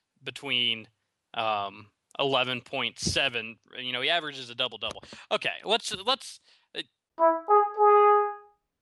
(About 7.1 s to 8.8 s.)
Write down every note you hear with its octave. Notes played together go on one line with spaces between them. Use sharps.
E4
G#4
G#4